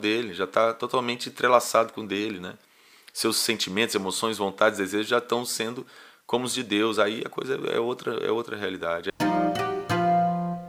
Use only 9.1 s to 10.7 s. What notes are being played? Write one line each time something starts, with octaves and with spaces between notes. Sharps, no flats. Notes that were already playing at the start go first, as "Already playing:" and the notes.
F3 G3 D#4
F#4 G4
F3 F4 B4